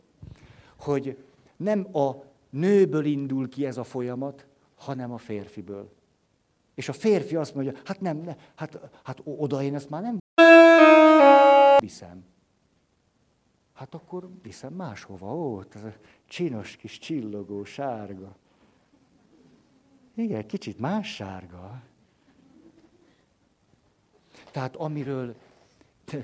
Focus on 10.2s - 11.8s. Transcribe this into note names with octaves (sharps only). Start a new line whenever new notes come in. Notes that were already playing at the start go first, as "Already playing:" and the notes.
E4
D#4
C#4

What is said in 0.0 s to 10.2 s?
hogy nem a nőből indul ki ez a folyamat, hanem a férfiből. És a férfi azt mondja, hát nem, ne, hát, hát oda én ezt már nem